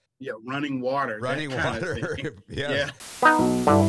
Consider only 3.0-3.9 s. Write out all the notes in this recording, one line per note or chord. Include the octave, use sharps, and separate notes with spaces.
B3 D#4
B1
G2 D3 E4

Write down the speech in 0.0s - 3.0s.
yeah, running water. Running water. yeah.